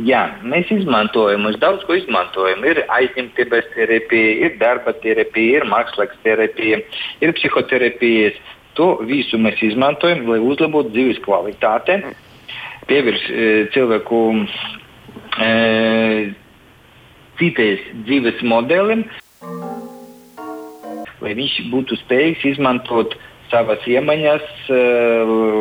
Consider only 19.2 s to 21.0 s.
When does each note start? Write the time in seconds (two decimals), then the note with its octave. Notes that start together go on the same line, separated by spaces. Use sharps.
19.41 F3 B3 A#4 D5 C6 D6
19.62 A#3 B3 G#4 C5 G5 G#5
20.37 D#4 A4 E5 F#5 A#5 C#6
20.83 A3 D#4 B4 C#5 D5 F5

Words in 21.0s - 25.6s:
lai viņš būtu spējīgs izmantot savas iemaņas, e,